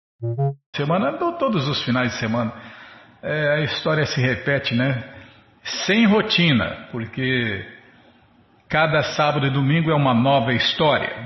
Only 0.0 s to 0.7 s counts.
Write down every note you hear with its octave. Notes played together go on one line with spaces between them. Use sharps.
A#2
C#3